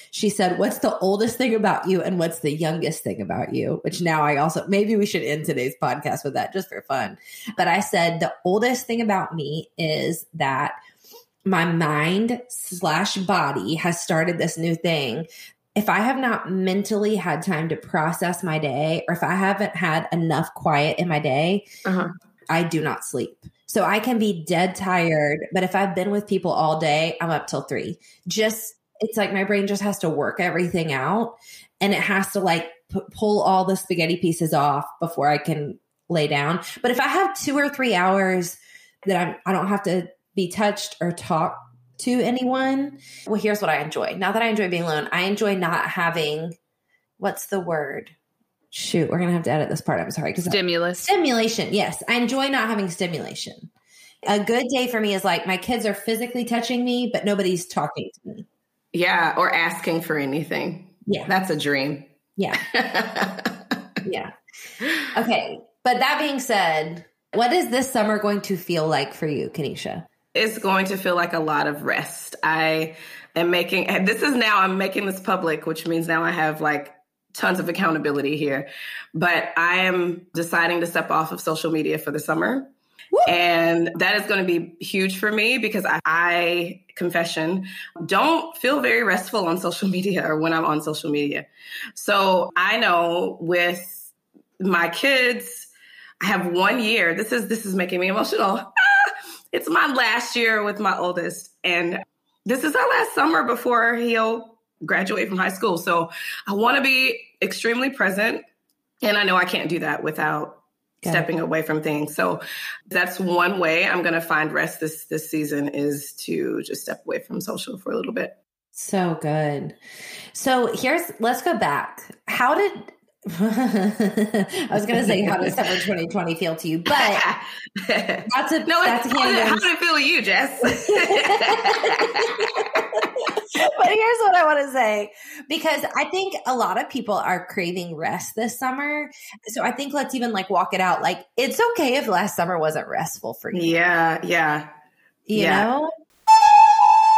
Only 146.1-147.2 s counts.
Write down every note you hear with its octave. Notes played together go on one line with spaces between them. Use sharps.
A5
G#5
A5
G#5
B5
A5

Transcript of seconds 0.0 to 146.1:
She said, What's the oldest thing about you and what's the youngest thing about you? Which now I also, maybe we should end today's podcast with that just for fun. But I said, The oldest thing about me is that my mind slash body has started this new thing if I have not mentally had time to process my day, or if I haven't had enough quiet in my day, uh-huh. I do not sleep. So I can be dead tired, but if I've been with people all day, I'm up till three. Just, it's like my brain just has to work everything out and it has to like p- pull all the spaghetti pieces off before I can lay down. But if I have two or three hours that I'm, I don't have to be touched or talk to anyone. Well, here's what I enjoy. Now that I enjoy being alone, I enjoy not having what's the word? Shoot, we're gonna have to edit this part. I'm sorry. Stimulus. Stimulation. Yes. I enjoy not having stimulation. A good day for me is like my kids are physically touching me, but nobody's talking to me. Yeah, or asking for anything. Yeah. That's a dream. Yeah. yeah. Okay. But that being said, what is this summer going to feel like for you, Kanisha? It's going to feel like a lot of rest. I am making, this is now, I'm making this public, which means now I have like tons of accountability here. But I am deciding to step off of social media for the summer. Woo! And that is going to be huge for me because I, I, confession, don't feel very restful on social media or when I'm on social media. So I know with my kids, I have one year. This is this is making me emotional ah! It's my last year with my oldest, and this is our last summer before he'll graduate from high school. So I want to be extremely present. And I know I can't do that without stepping away from things. So that's one way I'm going to find rest this this season is to just step away from social for a little bit. So good. So here's let's go back. How did I was going to say, how does summer 2020 feel to you? But that's a no. That's how, did, how did it feel to you, Jess? but here's what I want to say because I think a lot of people are craving rest this summer. So I think let's even like walk it out. Like it's okay if last summer wasn't restful for you. Yeah, yeah, you yeah. know,